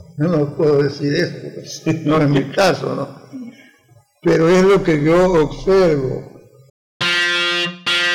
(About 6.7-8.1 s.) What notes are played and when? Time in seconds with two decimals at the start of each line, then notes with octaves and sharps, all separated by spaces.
7.01 F3
7.87 F3